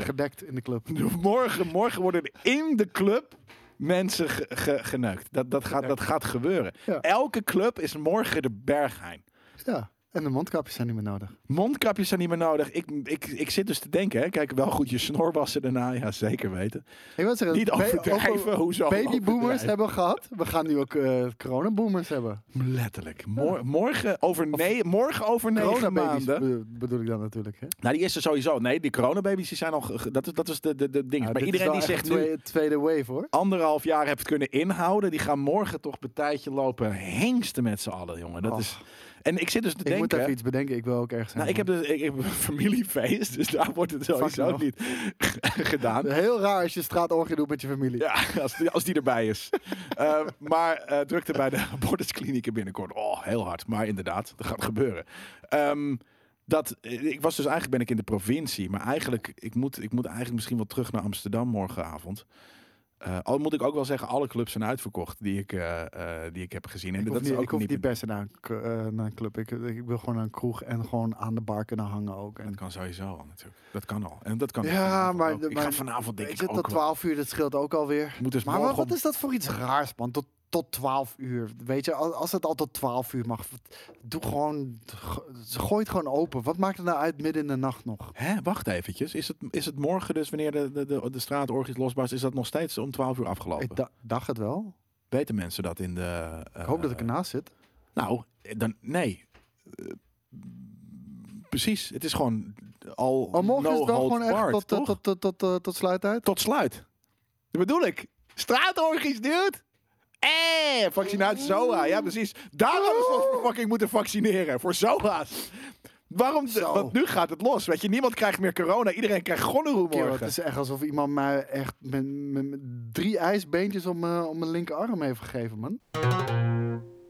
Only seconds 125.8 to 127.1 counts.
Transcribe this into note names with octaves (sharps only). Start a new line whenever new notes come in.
D#3
B2
F#3
C3
A#2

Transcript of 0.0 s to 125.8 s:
mensen gedekt in de club. Morgen, morgen worden er in de club mensen ge- ge- geneukt. Dat, dat, gaat, dat gaat gebeuren. Ja. Elke club is morgen de Berghain. Ja. En de mondkapjes zijn niet meer nodig. Mondkapjes zijn niet meer nodig. Ik, ik, ik zit dus te denken, hè. kijk, wel goed je snor wassen daarna. Ja, zeker weten. Ik wil zeggen, Niet overdrijven, over hoezo Babyboomers hebben we gehad. We gaan nu ook eh coronaboomers hebben. Letterlijk. Mor- morgen, over nee, morgen over negen maanden. be- bedoel ik dan natuurlijk. Hè? Nou, die is er sowieso. Nee, die coronababies die zijn al... Dat is, dat is de, de, de ding. Ja, maar iedereen die zegt nu... tweede, wave hoor. anderhalf jaar hebt kunnen inhouden. Die gaan morgen toch een tijdje lopen hengsten met z'n allen, jongen. Dat is... En ik zit dus te Ik moet denken... even iets bedenken. Ik wil ook ergens Nou, ik heb, dus, ik heb een familiefeest, dus daar wordt het sowieso niet gedaan. Heel raar als je straatorgie doet met je familie. Ja, als die, als die erbij is. Eh, maar eh drukte bij de abortusklinieken binnenkort. Oh, heel hard. Maar inderdaad, dat gaat gebeuren. Ehm, dat, ik was dus eigenlijk ben ik in de provincie. Maar eigenlijk, ik moet, ik moet eigenlijk misschien wel terug naar Amsterdam morgenavond. Eh, al moet ik ook wel zeggen, alle clubs zijn uitverkocht die ik, eh, eh, die ik heb gezien. En Ik dat hoef is niet, ook ik hoef niet se naar naar een club. Ik, ik wil gewoon naar een kroeg en gewoon aan de bar kunnen hangen ook. En Dat kan sowieso al natuurlijk. Dat kan al. En dat kan Ja, maar- ook. Ik maar- ga vanavond denk ik ook tot wel. 12 uur, dat scheelt ook alweer. Moet dus Maar wat, wat om- is dat voor iets raars, man? Tot, tot 12 uur. Weet je, als, het al tot 12 uur mag, doe gewoon, go- gooi het gewoon open. Wat maakt het nou uit midden in de nacht nog? Hè, wacht eventjes. Is het, is het morgen dus, wanneer de, de, de, de straatorgies losbarst, is dat nog steeds om 12 uur afgelopen? Ik da- dacht het wel. Weten mensen dat in de... Ik hoop dat ik ernaast zit. Nou, dan nee. Eh, precies. Het is gewoon al Oh, morgen no is het holds gewoon echt tot, tot, tot, tot, tot, tot sluittijd. Tot sluit. Dat bedoel ik. Straatorgies, dude. Eh, vaccinatie SOA. Ja, precies. Daarom is we fucking moeten vaccineren. Voor SOA's. Waarom? Zo. Want nu gaat het los. Weet je, niemand krijgt meer corona. Iedereen krijgt Kerel, morgen. het is echt alsof iemand mij echt met, met, met drie ijsbeentjes om, mijn- om mijn linkerarm heeft gegeven, man.